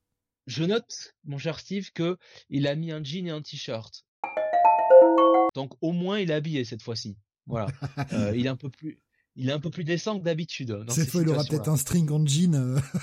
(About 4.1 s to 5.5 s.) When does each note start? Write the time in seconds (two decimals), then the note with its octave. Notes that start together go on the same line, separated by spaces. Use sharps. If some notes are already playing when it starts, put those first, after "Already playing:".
4.24 G#5
4.37 D#5
4.53 F5
4.65 A5
4.79 E5
4.90 C5
5.02 E4
5.18 C#6
5.34 F#5